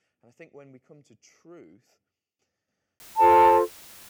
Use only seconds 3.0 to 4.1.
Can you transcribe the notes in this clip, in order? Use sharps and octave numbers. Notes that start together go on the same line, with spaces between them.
F4 A4 C5 A5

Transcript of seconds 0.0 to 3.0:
And I think when we come to truth,